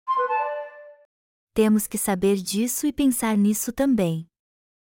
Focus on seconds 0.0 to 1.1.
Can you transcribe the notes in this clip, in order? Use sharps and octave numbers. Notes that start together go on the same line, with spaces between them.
C6
B4
A5
D5